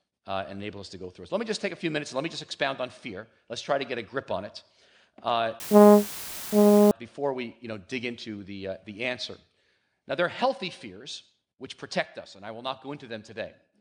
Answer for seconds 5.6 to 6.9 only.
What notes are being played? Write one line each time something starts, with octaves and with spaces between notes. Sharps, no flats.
G#3
G#3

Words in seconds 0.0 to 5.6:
uh, and enables us to go through it. So let me just take a few minutes and let me just expound on fear. Let's try to get a grip on it uh,